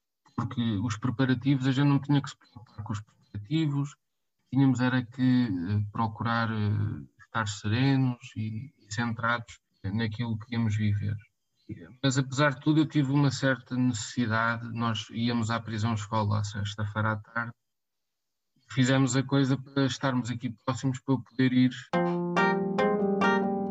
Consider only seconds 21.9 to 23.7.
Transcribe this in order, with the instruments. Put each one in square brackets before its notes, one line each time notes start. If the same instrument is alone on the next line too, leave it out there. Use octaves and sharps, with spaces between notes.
[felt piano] F3 [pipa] C4
[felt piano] G3 [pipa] G4 A#4
[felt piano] G#3 [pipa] C4
[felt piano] G3
[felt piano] G3 [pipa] G4 A#4
[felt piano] G3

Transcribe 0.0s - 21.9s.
porque os preparativos, a gente não tinha que se preocupar com os preparativos, tínhamos era que eh, procurar eh, estar serenos e, e centrados naquilo que íamos viver. Mas apesar de tudo, eu tive uma certa necessidade. Nós íamos à prisão-escola à sexta-feira à tarde, fizemos a coisa para estarmos aqui próximos para eu poder ir